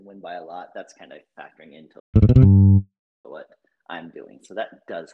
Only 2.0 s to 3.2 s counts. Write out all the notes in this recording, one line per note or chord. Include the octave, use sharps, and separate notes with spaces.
A2
G#2
B2
C3
G2